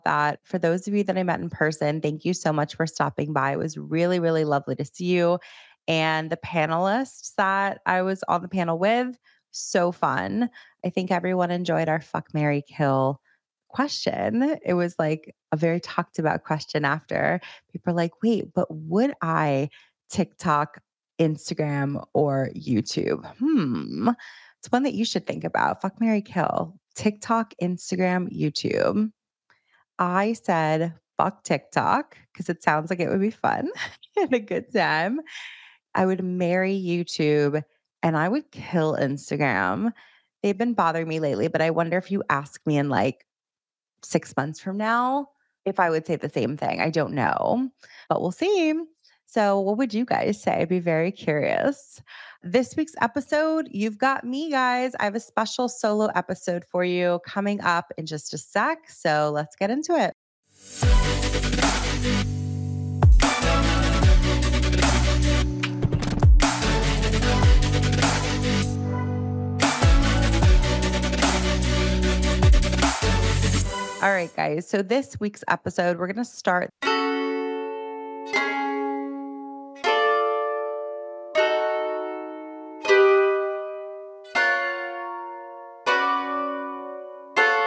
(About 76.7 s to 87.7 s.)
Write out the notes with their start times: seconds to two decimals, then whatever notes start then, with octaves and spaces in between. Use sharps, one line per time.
76.82 C#4 F#4 A4
78.33 C#4 F4 G#4
79.84 F4 A4 D5
81.35 D#4 F#4 A4
82.85 G4 B4 D#5
84.35 F4 A#4 C#5 F#5
85.86 C#4 F#4 B4 D5
87.36 F4 A4 C#5 F#5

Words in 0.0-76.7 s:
that. For those of you that I met in person, thank you so much for stopping by. It was really, really lovely to see you. And the panelists that I was on the panel with, so fun. I think everyone enjoyed our fuck Mary Kill question. It was like a very talked about question after. People are like, wait, but would I TikTok, Instagram, or YouTube? Hmm. It's one that you should think about. Fuck Mary Kill. TikTok, Instagram, YouTube. I said fuck TikTok because it sounds like it would be fun and a good time. I would marry YouTube and I would kill Instagram. They've been bothering me lately, but I wonder if you ask me in like six months from now if I would say the same thing. I don't know, but we'll see. So, what would you guys say? I'd be very curious. This week's episode, you've got me, guys. I have a special solo episode for you coming up in just a sec. So, let's get into it. All right, guys. So this week's episode, we're going to start